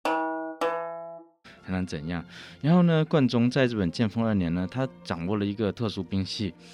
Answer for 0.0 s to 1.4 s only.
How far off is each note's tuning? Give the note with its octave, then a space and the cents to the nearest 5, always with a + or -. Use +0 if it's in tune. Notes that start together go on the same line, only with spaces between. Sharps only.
E3 -40
E3 +25